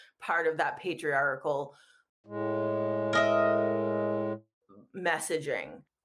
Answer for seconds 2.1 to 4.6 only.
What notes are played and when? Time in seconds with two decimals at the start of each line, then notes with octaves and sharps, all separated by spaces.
2.26 A2 G#3
3.13 A#4 D#5 E5